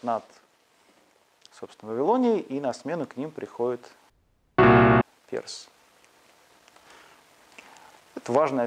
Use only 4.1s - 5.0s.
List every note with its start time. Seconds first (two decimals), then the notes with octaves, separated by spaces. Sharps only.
4.58 C2 A#2 F#4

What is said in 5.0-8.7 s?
перс. Важная